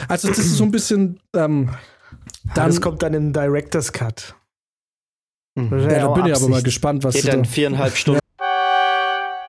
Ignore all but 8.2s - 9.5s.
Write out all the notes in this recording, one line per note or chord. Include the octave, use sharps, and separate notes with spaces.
G4 C#5 F#5 G5